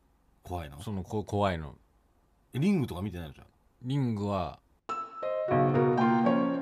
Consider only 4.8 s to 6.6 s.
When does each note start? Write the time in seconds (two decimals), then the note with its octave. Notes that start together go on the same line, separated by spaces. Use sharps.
4.89 E6
5.23 C5 D#5
5.48 B1 C#3 F#4
5.74 B2 F#4 A#4
5.97 A#3 F4 G5
6.24 F3 C#4 C#5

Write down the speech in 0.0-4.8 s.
怖いの？そのこ怖いのリングとか見てないのじゃん。リングは